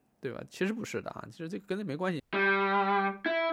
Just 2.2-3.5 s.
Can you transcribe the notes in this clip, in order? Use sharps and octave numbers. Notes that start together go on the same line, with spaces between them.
G3
E4